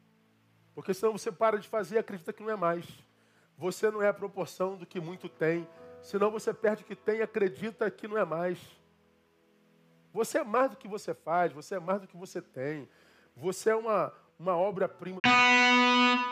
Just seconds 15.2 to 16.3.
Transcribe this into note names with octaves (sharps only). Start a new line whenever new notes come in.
B3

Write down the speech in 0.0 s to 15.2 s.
Porque senão você para de fazer e acredita que não é mais. Você não é a proporção do que muito tem. Senão você perde o que tem e acredita que não é mais. Você é mais do que você faz, você é mais do que você tem. Você é uma, uma obra-prima